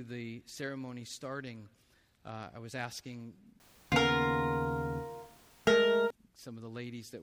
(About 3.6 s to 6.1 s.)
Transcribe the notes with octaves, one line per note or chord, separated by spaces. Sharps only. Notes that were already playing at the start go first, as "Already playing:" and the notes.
D#2 C#3 B3 F4 A#4
G#3 A3 A#4